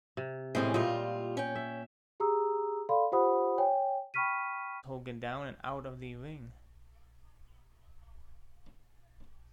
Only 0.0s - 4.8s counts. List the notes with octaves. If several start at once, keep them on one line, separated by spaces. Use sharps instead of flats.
C3
A2 E3 G#3 C4 C#4 G5
A#2 G3 F4 D#5
C#4 G5
E5
G4 G#4 A#5 D#6 E6
A4 D5 F5 B5 C6
F4 G4 C5 F#5 B5 D#6
C#5 G5 G#5
G5 B5 C#6 F6 B6 D#7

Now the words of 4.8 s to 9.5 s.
Hogan down and out of the ring.